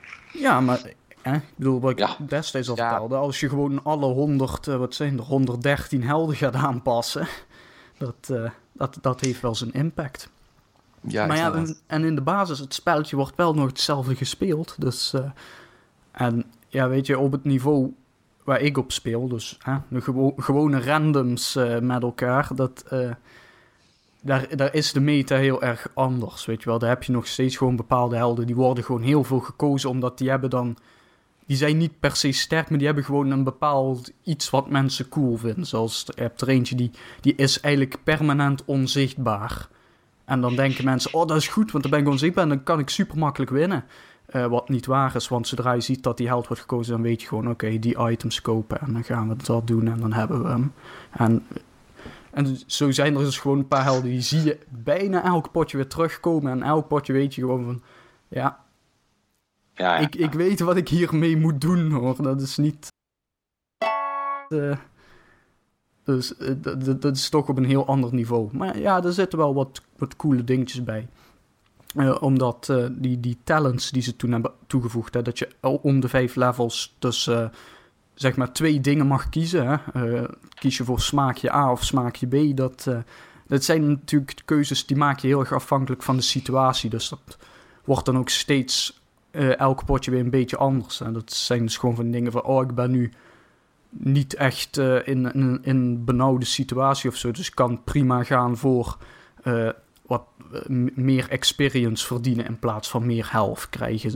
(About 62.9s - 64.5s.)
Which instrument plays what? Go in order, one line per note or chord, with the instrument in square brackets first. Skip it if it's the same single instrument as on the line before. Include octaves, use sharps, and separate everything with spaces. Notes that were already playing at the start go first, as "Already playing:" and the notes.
[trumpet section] C#4 C#6 [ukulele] E5 F#5 A5